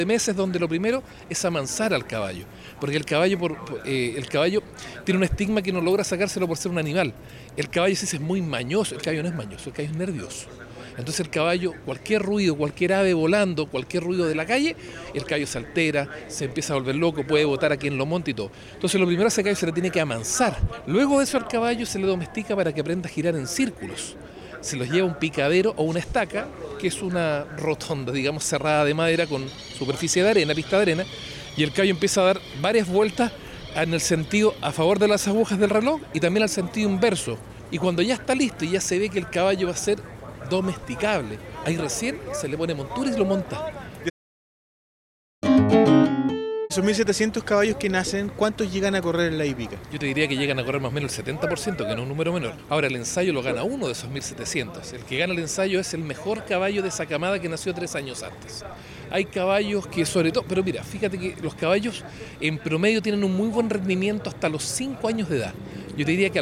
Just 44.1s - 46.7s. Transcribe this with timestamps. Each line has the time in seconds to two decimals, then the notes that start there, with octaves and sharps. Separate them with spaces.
45.43 C4 C#4 D#4 D5
45.57 G#2
45.69 A3 C#4 A4 G5 A5
45.85 C#3 C4 D4 D#4
46.04 C3 C#4
46.29 A4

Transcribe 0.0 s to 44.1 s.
meses donde lo primero es amansar al caballo. Porque el caballo, eh, el caballo tiene un estigma que no logra sacárselo por ser un animal. El caballo sí es muy mañoso, el caballo no es mañoso, el caballo es nervioso. Entonces el caballo, cualquier ruido, cualquier ave volando, cualquier ruido de la calle, el caballo se altera, se empieza a volver loco, puede botar a quien lo monte y todo. Entonces lo primero a ese caballo se le tiene que amansar. Luego de eso al caballo se le domestica para que aprenda a girar en círculos. Se los lleva un picadero o una estaca, que es una rotonda, digamos, cerrada de madera con superficie de arena, pista de arena, y el caballo empieza a dar varias vueltas en el sentido a favor de las agujas del reloj y también al sentido inverso. Y cuando ya está listo y ya se ve que el caballo va a ser domesticable, ahí recién se le pone montura y lo monta. De